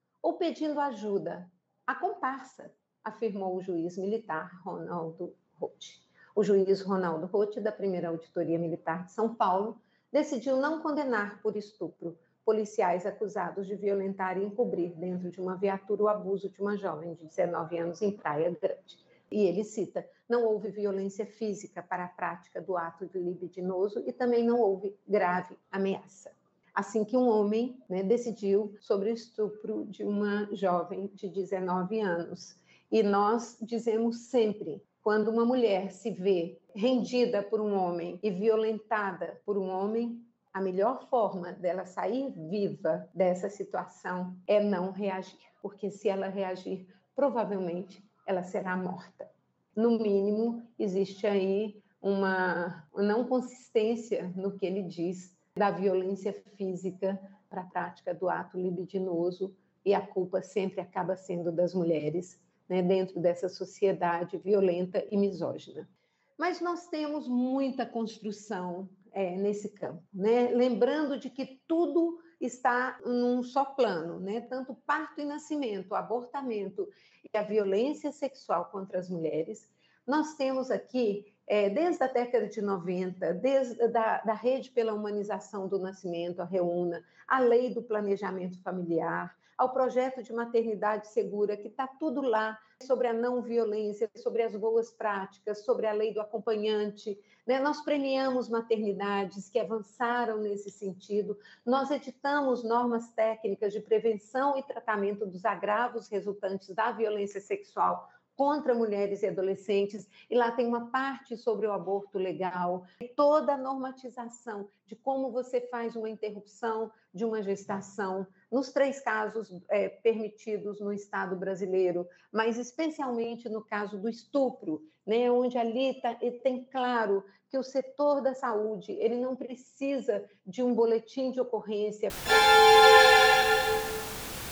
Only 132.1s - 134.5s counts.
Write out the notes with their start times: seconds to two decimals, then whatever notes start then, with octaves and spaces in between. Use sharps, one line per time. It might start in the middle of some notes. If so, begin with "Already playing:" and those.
132.27 A4 C5 G5 G#5 F6 A6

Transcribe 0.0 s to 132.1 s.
ou pedindo ajuda. A comparsa, afirmou o juiz militar Ronaldo Roth. O juiz Ronaldo Roth, da primeira Auditoria Militar de São Paulo, decidiu não condenar por estupro, policiais acusados de violentar e encobrir dentro de uma viatura o abuso de uma jovem de 19 anos em Praia Grande. E ele cita: não houve violência física para a prática do ato libidinoso e também não houve grave ameaça. Assim que um homem né, decidiu sobre o estupro de uma jovem de 19 anos. E nós dizemos sempre: quando uma mulher se vê rendida por um homem e violentada por um homem, a melhor forma dela sair viva dessa situação é não reagir, porque se ela reagir, provavelmente ela será morta. No mínimo, existe aí uma não consistência no que ele diz da violência física para a prática do ato libidinoso e a culpa sempre acaba sendo das mulheres, né, dentro dessa sociedade violenta e misógina. Mas nós temos muita construção é, nesse campo, né? Lembrando de que tudo está num só plano, né? Tanto parto e nascimento, abortamento e a violência sexual contra as mulheres. Nós temos aqui é, desde a década de 90, desde da, da Rede pela Humanização do Nascimento, a REUNA, a Lei do Planejamento Familiar, ao projeto de maternidade segura, que está tudo lá sobre a não violência, sobre as boas práticas, sobre a lei do acompanhante. Né? Nós premiamos maternidades que avançaram nesse sentido, nós editamos normas técnicas de prevenção e tratamento dos agravos resultantes da violência sexual contra mulheres e adolescentes, e lá tem uma parte sobre o aborto legal, toda a normatização de como você faz uma interrupção de uma gestação, nos três casos é, permitidos no Estado brasileiro, mas especialmente no caso do estupro, né, onde ali tá, tem claro que o setor da saúde ele não precisa de um boletim de ocorrência